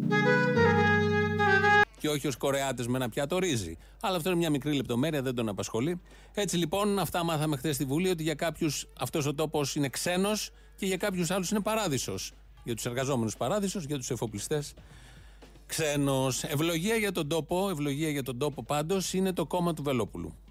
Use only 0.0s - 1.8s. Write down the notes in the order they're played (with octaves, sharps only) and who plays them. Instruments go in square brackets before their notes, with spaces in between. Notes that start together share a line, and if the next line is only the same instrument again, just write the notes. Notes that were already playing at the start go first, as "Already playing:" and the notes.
Already playing: [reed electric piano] C#3 E3 G3 A#3 D4
[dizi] G#4
B4
[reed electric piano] G2 E3 A3 [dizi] A#4
[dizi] G#4
G#4
G#4
G4
G#4